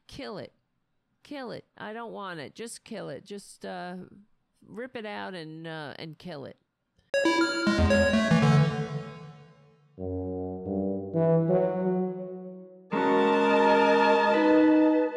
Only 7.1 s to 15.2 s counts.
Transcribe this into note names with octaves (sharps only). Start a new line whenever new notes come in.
C#5
E4
F6
G#3
E2
C#5
A3
E3
D3
F#2
G2
E3
F#3
G#3 C#4 F#4 A#4 D#5 A5
D#4 B4